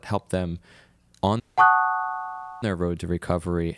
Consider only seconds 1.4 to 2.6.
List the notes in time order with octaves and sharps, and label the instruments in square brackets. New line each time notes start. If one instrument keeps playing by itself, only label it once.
[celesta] F#5 A5 C#6 D#6 F#6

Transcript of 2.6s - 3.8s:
their road to recovery